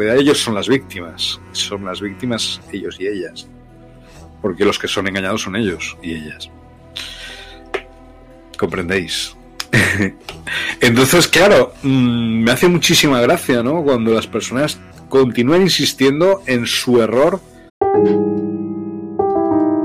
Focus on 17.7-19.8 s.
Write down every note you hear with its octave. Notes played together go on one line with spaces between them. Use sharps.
G4
G#2 E3 G3 G#4
G4
E4
D#4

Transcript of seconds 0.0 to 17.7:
realidad ellos son las víctimas, son las víctimas ellos y ellas, porque los que son engañados son ellos y ellas. ¿Comprendéis? Entonces, claro, mm, me hace muchísima gracia, ¿no? Cuando las personas continúan insistiendo en su error